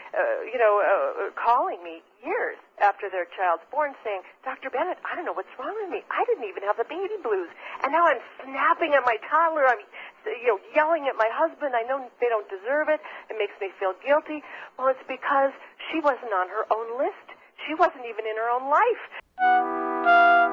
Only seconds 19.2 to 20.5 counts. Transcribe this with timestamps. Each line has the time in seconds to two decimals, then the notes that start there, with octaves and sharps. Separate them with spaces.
19.39 B3 E4 G4 F#5
20.05 F5